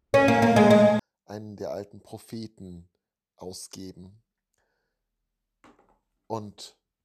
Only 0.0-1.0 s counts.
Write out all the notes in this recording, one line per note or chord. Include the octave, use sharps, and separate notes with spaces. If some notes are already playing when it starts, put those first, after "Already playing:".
C#4
A#3
A#3
G#3
G#3